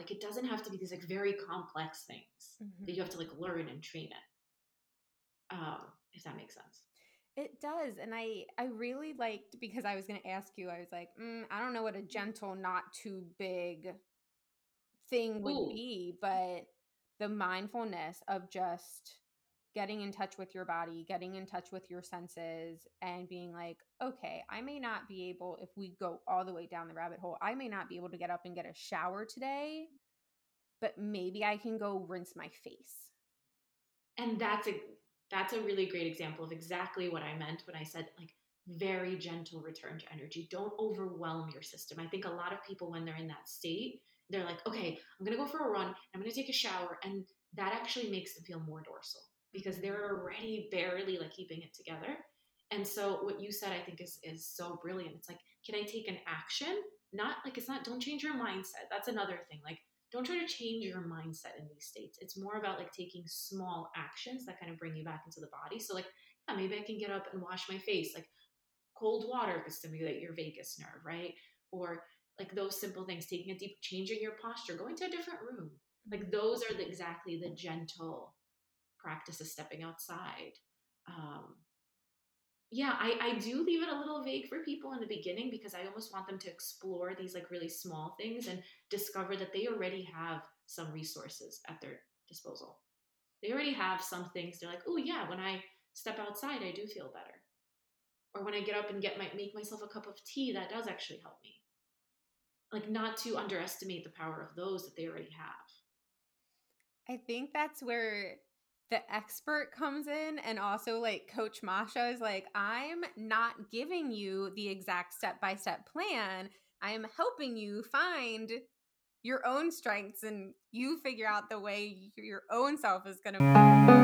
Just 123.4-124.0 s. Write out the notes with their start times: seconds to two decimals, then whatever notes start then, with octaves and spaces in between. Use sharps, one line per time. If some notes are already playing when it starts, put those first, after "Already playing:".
Already playing: C#3
123.55 G#3
123.88 B3